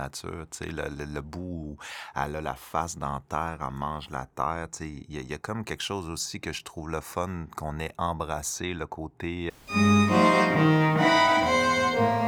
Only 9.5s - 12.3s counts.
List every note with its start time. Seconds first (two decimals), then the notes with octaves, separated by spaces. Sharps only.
9.70 G2 G#3 D#6
10.09 F3 G3 A3 D#4 F#4 C5
10.52 D#3
10.98 D#4 E4 B4 F#5 G5 B5
11.41 E2 C5 F#5
11.93 A2 A#3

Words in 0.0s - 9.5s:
nature. Tu sais, le, le, bout où elle a la face dans terre, elle mange la terre. Tu sais, il y, y, a comme quelque chose aussi que je trouve le fun qu'on ait embrassé le côté.